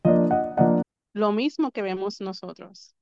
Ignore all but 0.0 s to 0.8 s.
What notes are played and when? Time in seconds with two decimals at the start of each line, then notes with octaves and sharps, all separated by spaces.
0.05 F3 A#3 D4 D#5
0.31 D#5 F#5
0.57 F3 A#3 D4 D#5 F#5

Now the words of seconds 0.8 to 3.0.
lo mismo que vemos nosotros.